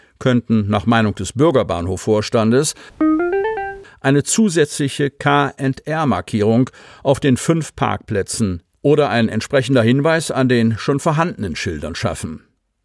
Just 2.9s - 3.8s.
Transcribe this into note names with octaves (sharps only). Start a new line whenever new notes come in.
D#4
F4
G4
A4
G4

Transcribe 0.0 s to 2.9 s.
könnten nach Meinung des Bürgerbahnhofvorstandes